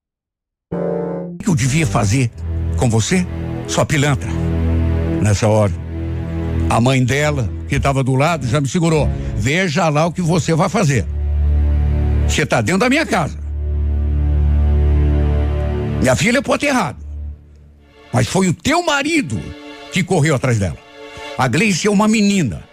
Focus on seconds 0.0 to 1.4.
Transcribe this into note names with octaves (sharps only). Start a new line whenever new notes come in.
D#2 D3 F3